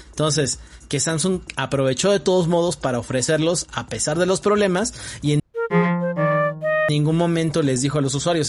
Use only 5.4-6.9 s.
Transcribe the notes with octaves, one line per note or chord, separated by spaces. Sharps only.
A#4
F3 G#4
C5
D#3 D5
D#5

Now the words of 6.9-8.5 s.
ningún momento les dijo a los usuarios.